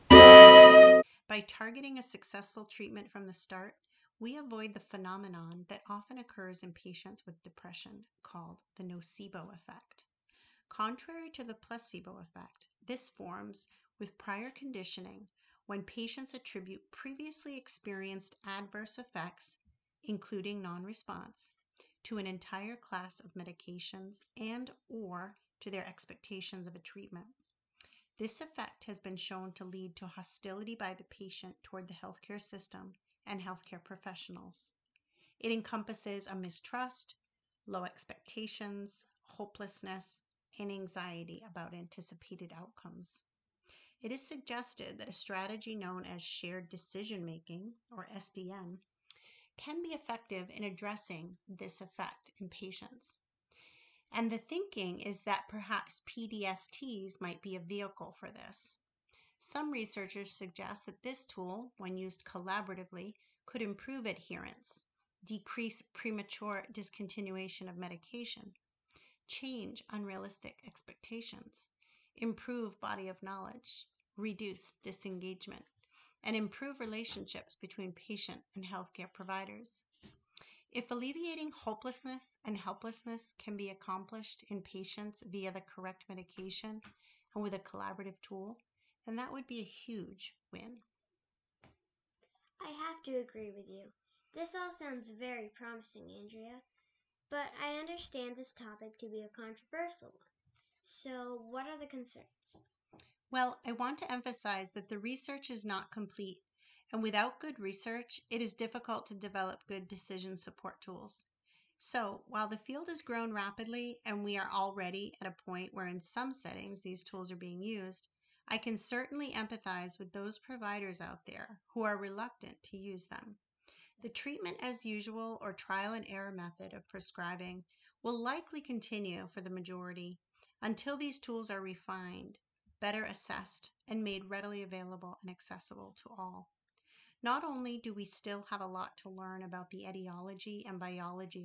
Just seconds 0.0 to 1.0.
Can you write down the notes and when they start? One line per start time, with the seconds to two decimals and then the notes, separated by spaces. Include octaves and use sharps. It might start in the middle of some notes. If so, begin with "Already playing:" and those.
0.11 C4 F#4 A4 D#5 B5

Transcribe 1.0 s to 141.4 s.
by targeting a successful treatment from the start, we avoid the phenomenon that often occurs in patients with depression called the nocebo effect. Contrary to the placebo effect, this forms with prior conditioning when patients attribute previously experienced adverse effects, including non-response, to an entire class of medications and or to their expectations of a treatment. This effect has been shown to lead to hostility by the patient toward the healthcare system and healthcare professionals. It encompasses a mistrust, low expectations, hopelessness, and anxiety about anticipated outcomes. It is suggested that a strategy known as shared decision making, or SDM, can be effective in addressing this effect in patients. And the thinking is that perhaps PDSTs might be a vehicle for this. Some researchers suggest that this tool, when used collaboratively, could improve adherence, decrease premature discontinuation of medication, change unrealistic expectations, improve body of knowledge, reduce disengagement, and improve relationships between patient and healthcare providers. If alleviating hopelessness and helplessness can be accomplished in patients via the correct medication and with a collaborative tool, then that would be a huge win. I have to agree with you. This all sounds very promising, Andrea, but I understand this topic to be a controversial one. So, what are the concerns? Well, I want to emphasize that the research is not complete and without good research, it is difficult to develop good decision support tools. So, while the field has grown rapidly and we are already at a point where in some settings these tools are being used, I can certainly empathize with those providers out there who are reluctant to use them. The treatment as usual or trial and error method of prescribing will likely continue for the majority until these tools are refined, better assessed, and made readily available and accessible to all. Not only do we still have a lot to learn about the etiology and biology